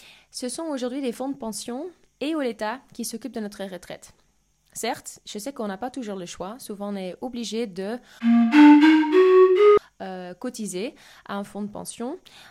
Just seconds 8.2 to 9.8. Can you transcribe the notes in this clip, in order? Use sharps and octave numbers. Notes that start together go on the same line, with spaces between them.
A#3
D4
D#4
F#4
G#4